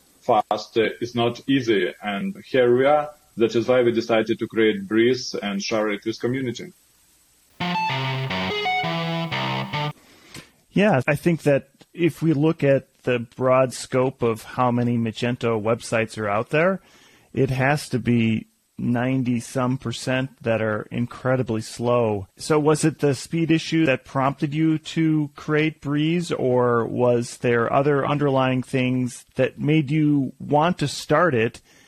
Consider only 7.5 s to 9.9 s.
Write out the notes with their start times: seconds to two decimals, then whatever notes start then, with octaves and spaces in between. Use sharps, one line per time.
7.61 F3
7.75 A5
7.89 C3
8.30 F#2
8.50 G#4
8.65 F#5
8.84 E3
9.32 C2
9.73 D3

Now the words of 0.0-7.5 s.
fast is not easy. And here we are. That is why we decided to create Breeze and share it with community.